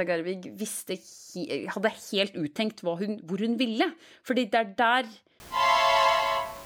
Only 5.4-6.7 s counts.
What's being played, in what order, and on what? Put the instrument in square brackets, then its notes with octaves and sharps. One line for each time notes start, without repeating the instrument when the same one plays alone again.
[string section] C#5 E5 F5 A5 B5 C6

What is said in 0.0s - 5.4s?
Gerwig visste hadde helt uttenkt hun, hvor hun ville. Fordi det er der